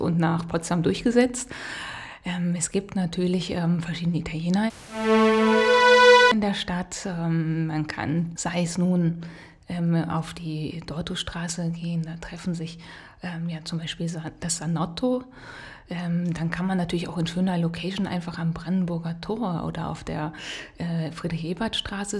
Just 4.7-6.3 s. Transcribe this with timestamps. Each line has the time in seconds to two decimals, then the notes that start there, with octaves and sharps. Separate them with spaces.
4.88 A3
5.35 B4